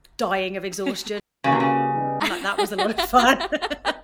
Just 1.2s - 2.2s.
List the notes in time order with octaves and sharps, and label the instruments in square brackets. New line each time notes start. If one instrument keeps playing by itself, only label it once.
[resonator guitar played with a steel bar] C#3 [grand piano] G3 A#3 C#4 F#4 B4
[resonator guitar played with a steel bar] C3
C#3
[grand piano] G3 B3 D#4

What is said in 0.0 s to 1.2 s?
dying of exhaustion.